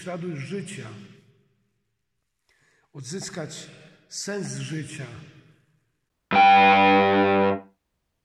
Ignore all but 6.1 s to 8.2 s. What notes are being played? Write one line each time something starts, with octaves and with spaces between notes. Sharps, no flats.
G2 G5